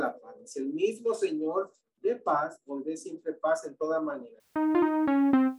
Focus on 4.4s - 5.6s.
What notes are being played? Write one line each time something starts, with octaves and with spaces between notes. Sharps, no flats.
D#4
F4
D#4
C#4
C4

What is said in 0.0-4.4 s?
la paz. Es el mismo Señor de paz, os dé siempre paz en toda manera.